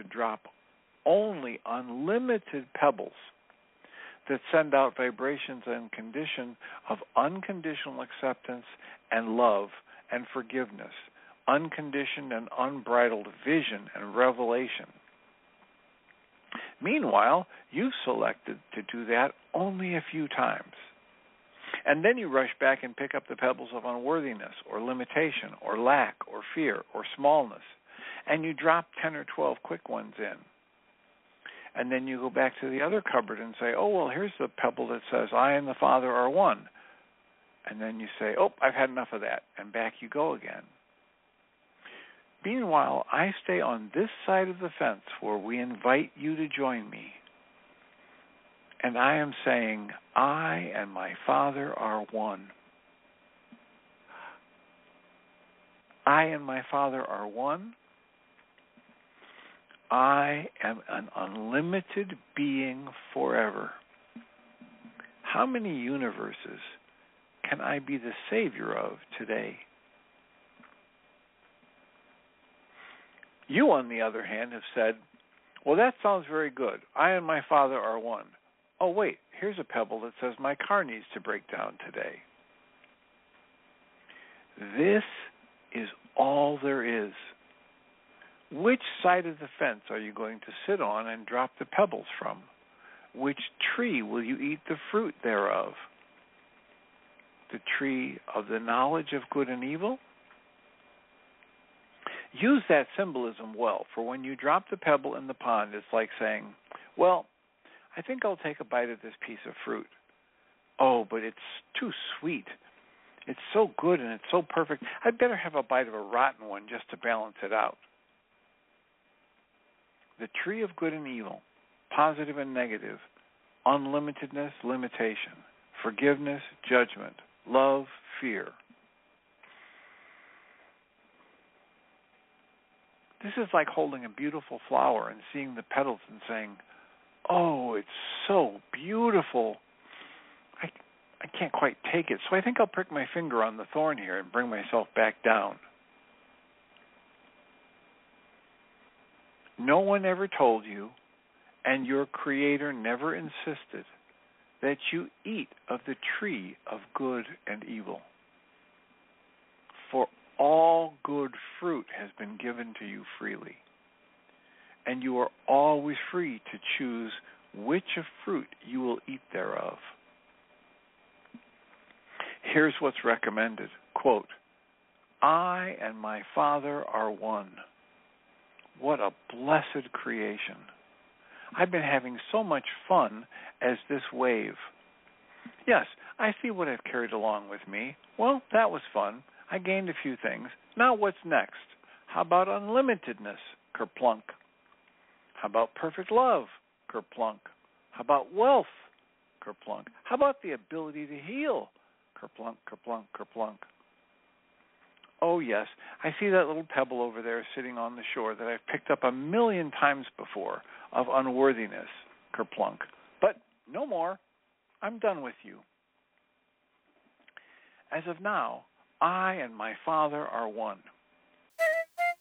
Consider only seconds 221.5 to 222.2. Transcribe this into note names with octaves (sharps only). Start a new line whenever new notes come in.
E5
D#5
E5
F5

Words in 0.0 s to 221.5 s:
drop only unlimited pebbles that send out vibrations and condition of unconditional acceptance and love and forgiveness, unconditioned and unbridled vision and revelation. Meanwhile, you've selected to do that only a few times. And then you rush back and pick up the pebbles of unworthiness or limitation or lack or fear or smallness. And you drop 10 or 12 quick ones in. And then you go back to the other cupboard and say, oh, well, here's the pebble that says, I and the Father are one. And then you say, oh, I've had enough of that. And back you go again. Meanwhile, I stay on this side of the fence where we invite you to join me. And I am saying, I and my Father are one. I and my Father are one. I am an unlimited being forever. How many universes can I be the savior of today? You, on the other hand, have said, well, that sounds very good. I and my Father are one. Oh, wait, here's a pebble that says my car needs to break down today. This is all there is. Which side of the fence are you going to sit on and drop the pebbles from? Which tree will you eat the fruit thereof? The tree of the knowledge of good and evil? Use that symbolism well, for when you drop the pebble in the pond, it's like saying, well, I think I'll take a bite of this piece of fruit. Oh, but it's too sweet. It's so good and it's so perfect. I'd better have a bite of a rotten one just to balance it out. The tree of good and evil, positive and negative, unlimitedness, limitation, forgiveness, judgment, love, fear. This is like holding a beautiful flower and seeing the petals and saying, oh, it's so beautiful. I, I can't quite take it. So I think I'll prick my finger on the thorn here and bring myself back down. No one ever told you, and your Creator never insisted, that you eat of the tree of good and evil. For all good fruit has been given to you freely and you are always free to choose which of fruit you will eat thereof. Here's what's recommended. Quote, I and my Father are one. What a blessed creation. I've been having so much fun as this wave. Yes, I see what I've carried along with me. Well, that was fun. I gained a few things. Now what's next? How about unlimitedness? Kerplunk. How about perfect love? Kerplunk. How about wealth? Kerplunk. How about the ability to heal? Kerplunk, kerplunk, kerplunk. Oh yes, I see that little pebble over there sitting on the shore that I've picked up a million times before of unworthiness, kerplunk. But no more. I'm done with you. As of now, I and my Father are one.